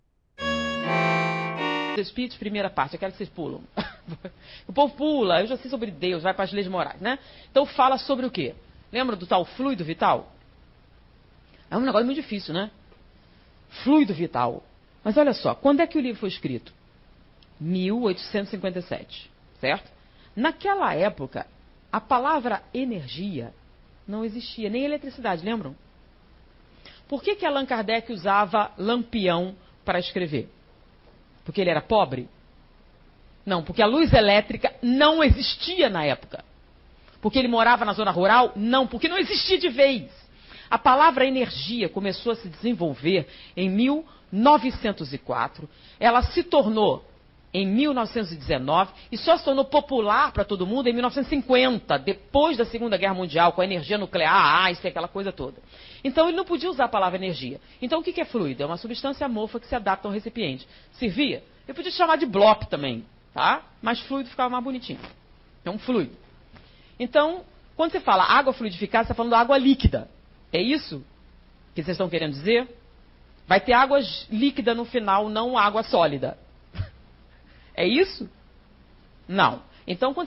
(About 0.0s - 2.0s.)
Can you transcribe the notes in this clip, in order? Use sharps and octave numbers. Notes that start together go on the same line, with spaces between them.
D#2 C#5 G#6
E3 F3 A3 G4
D4 F#4 A#4